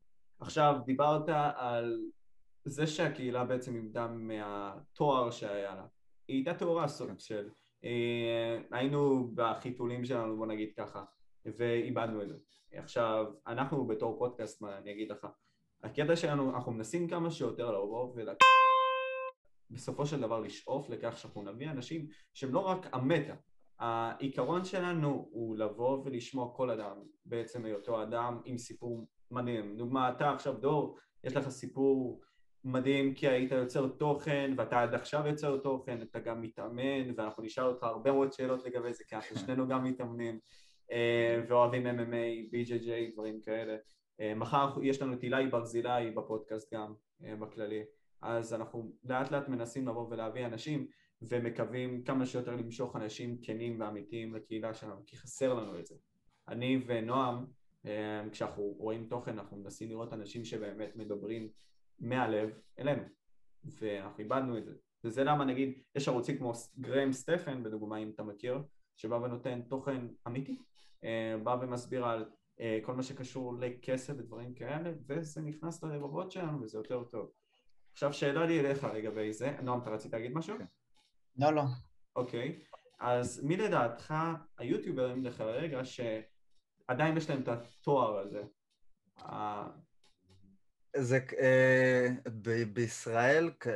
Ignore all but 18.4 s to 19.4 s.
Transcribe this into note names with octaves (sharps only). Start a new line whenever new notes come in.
C5